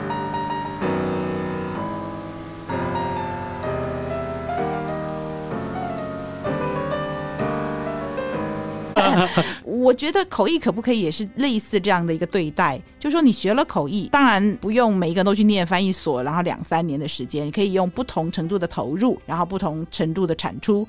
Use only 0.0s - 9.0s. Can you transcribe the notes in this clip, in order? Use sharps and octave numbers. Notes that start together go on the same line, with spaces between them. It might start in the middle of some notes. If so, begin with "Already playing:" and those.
Already playing: A1 G2 D3
A#5
A#5
A#5
A#5
G#1 F#2 D#3 F#3 B3
G#1 G#2 E3 B5
G1 F2 C3 F3 A#5
B5
A#5
A5
E1 E2 C3 D#5
E5
F5
D#2 D#3 G3 A#3 F#5
F5
D#5
F#2 C#3 F3 A3 C4
F#5
F5
E5
D#5
D#2 D3 G3 C4 D5
B4
C#5
D5
D2 D3 G3 A#3 D#5
E5
C#5
C5
A1 G#2 D#3 B4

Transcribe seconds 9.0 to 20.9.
我觉得口译可不可以也是类似这样的一个对待？就说你学了口译，当然不用每一个人都去念翻译所，然后两三年的时间，你可以用不同程度的投入，然后不同程度的产出。